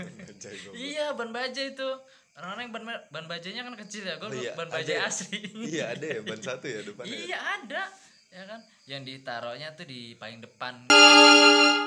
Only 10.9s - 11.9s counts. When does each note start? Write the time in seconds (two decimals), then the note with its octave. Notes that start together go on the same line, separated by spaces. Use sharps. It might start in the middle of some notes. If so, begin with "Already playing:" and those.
Already playing: D4 G#4 F6